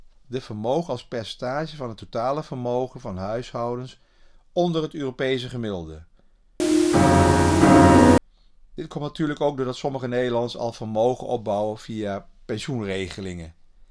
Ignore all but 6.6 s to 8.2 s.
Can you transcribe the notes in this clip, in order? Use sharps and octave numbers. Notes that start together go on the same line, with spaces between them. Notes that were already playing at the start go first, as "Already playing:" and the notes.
Already playing: D#4 F4
G1 F2 C#3 F#3
E4
G1 F2 C#3 F#3 C#4 D#4
B3 C#4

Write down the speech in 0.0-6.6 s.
vermogen als percentage van het totale vermogen van huishoudens onder het Europese gemiddelde.